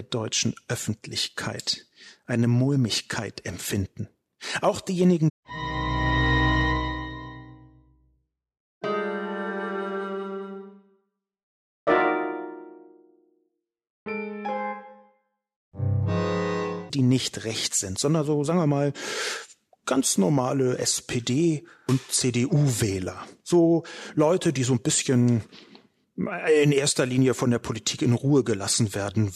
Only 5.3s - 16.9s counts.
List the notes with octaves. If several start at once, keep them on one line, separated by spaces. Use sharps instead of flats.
B1 C3 D#3 B5 C6 A#6
G3 G#3 F4 A4 D5 G6
D#4 F4 F#4 A#4 D5 E5
G#3 A4 D7
C5 G#5
G2 C3
D#3 F3 G#3 B3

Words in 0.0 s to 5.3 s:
deutschen Öffentlichkeit eine Mulmigkeit empfinden. Auch diejenigen,